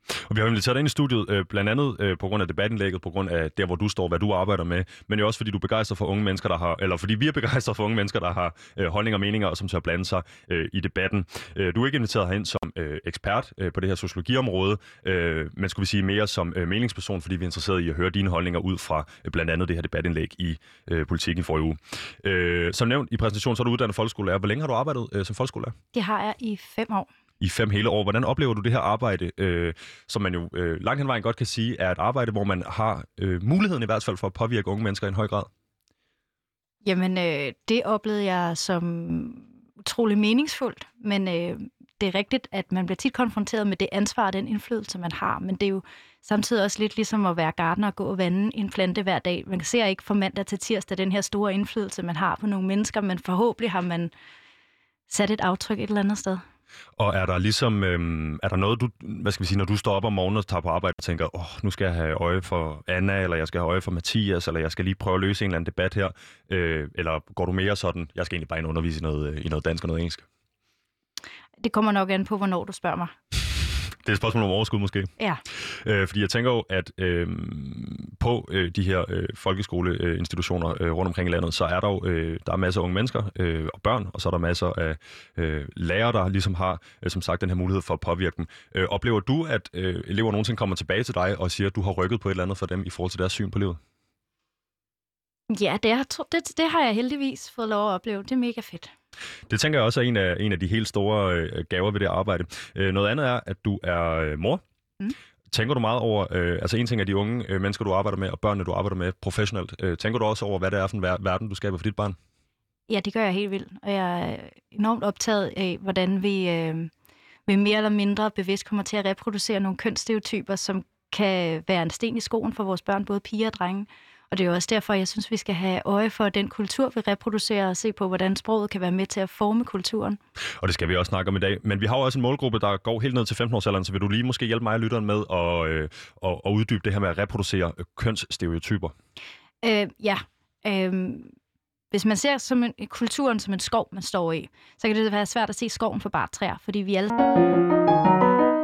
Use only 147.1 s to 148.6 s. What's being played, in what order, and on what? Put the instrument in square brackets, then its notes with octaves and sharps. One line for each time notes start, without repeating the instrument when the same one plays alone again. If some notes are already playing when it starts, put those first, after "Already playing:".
Already playing: [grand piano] A#3
C#4 F#5
F3
F3
D#4
D#3 G#5
F#3 A#5
B3 B5
D#4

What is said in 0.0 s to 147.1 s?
og vi har inviteret dig ind i studiet, øh, blandt andet øh, på grund af debatindlægget, på grund af der, hvor du står, hvad du arbejder med, men jo også fordi du er begejstret for unge mennesker, der har, eller fordi vi er begejstret for unge mennesker, der har øh, holdninger og meninger, og som tør blande sig øh, i debatten. Øh, du er ikke inviteret herind som øh, ekspert øh, på det her sociologiområde, øh, men skulle vi sige mere som øh, meningsperson, fordi vi er interesseret i at høre dine holdninger ud fra øh, blandt andet det her debatindlæg i øh, politikken for uge. Øh, som nævnt i præsentationen, så er du uddannet folkeskolelærer. Hvor længe har du arbejdet øh, som folkeskolelærer? Det har jeg i fem år i fem hele år. Hvordan oplever du det her arbejde, øh, som man jo øh, langt hen vejen godt kan sige, er et arbejde, hvor man har øh, muligheden i hvert fald for at påvirke unge mennesker i en høj grad? Jamen, øh, det oplevede jeg som utrolig meningsfuldt, men øh, det er rigtigt, at man bliver tit konfronteret med det ansvar og den indflydelse, man har, men det er jo samtidig også lidt ligesom at være gardener og gå og vande en plante hver dag. Man ser ikke fra mandag til tirsdag den her store indflydelse, man har på nogle mennesker, men forhåbentlig har man sat et aftryk et eller andet sted. Og er der ligesom, øhm, er der noget, du, hvad skal vi sige, når du står op om morgenen og tager på arbejde og tænker, åh, oh, nu skal jeg have øje for Anna, eller jeg skal have øje for Mathias, eller jeg skal lige prøve at løse en eller anden debat her, øh, eller går du mere sådan, jeg skal egentlig bare ind undervise i noget, øh, i noget dansk og noget engelsk? Det kommer nok an på, hvornår du spørger mig. Det er et spørgsmål om overskud måske. Ja. Øh, fordi jeg tænker jo, at øh, på øh, de her øh, folkeskoleinstitutioner øh, rundt omkring i landet, så er der jo øh, der er masser af unge mennesker øh, og børn, og så er der masser af øh, lærere, der ligesom har, øh, som sagt, den her mulighed for at påvirke dem. Øh, oplever du, at øh, elever nogensinde kommer tilbage til dig og siger, at du har rykket på et eller andet for dem i forhold til deres syn på livet? Ja, det, er, det, det har jeg heldigvis fået lov at opleve. Det er mega fedt. Det tænker jeg også er en af, en af de helt store øh, gaver ved det arbejde. Øh, noget andet er, at du er øh, mor. Mm. Tænker du meget over, øh, altså en ting er de unge øh, mennesker, du arbejder med, og børnene, du arbejder med professionelt. Øh, tænker du også over, hvad det er for en ver- verden, du skaber for dit barn? Ja, det gør jeg helt vildt. Og jeg er enormt optaget af, hvordan vi, øh, vi mere eller mindre bevidst kommer til at reproducere nogle kønsstereotyper, som kan være en sten i skoen for vores børn, både piger og drenge. Og det er jo også derfor, jeg synes, vi skal have øje for den kultur, vi reproducerer, og se på, hvordan sproget kan være med til at forme kulturen. Og det skal vi også snakke om i dag. Men vi har jo også en målgruppe, der går helt ned til 15-årsalderen, så vil du lige måske hjælpe mig og lytteren med at, øh, at, at uddybe det her med at reproducere kønsstereotyper? Øh, ja. Øh, hvis man ser som en, kulturen som en skov, man står i, så kan det være svært at se skoven for bare træer, fordi vi er alle